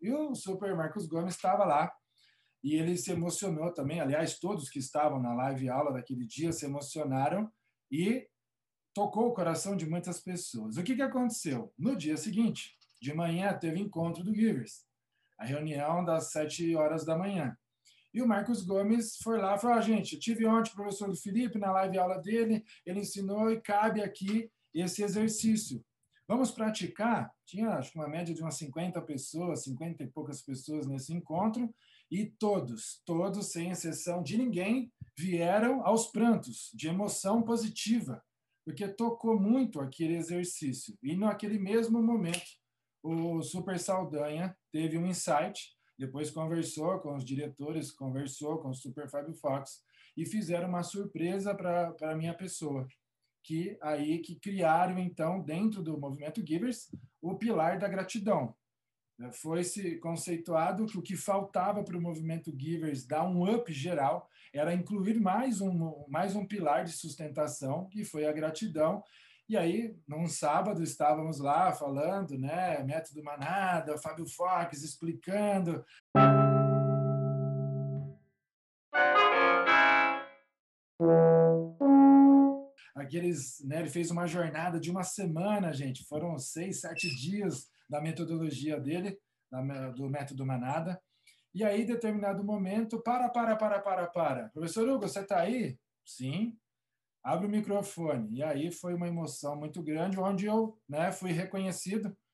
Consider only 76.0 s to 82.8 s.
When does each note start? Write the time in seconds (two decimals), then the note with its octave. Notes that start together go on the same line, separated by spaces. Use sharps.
76.15 C#3 G#3 G4 E5 E6
78.94 C3 F3 D4 F#5
79.15 D3 F4 G#4
79.32 F#2 A#2 F3 C#4 A#4
79.65 C#3 G#3 C4 E4
81.01 E3
81.81 C#4